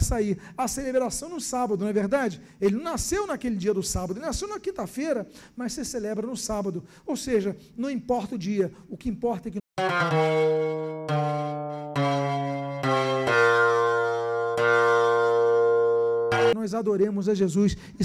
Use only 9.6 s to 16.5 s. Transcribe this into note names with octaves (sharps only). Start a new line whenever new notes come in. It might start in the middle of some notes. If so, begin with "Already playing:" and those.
F#3
F3
E3
D#3
D3
C#3
C3
A#2
A#2
A2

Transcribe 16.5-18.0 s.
nós adoremos a Jesus e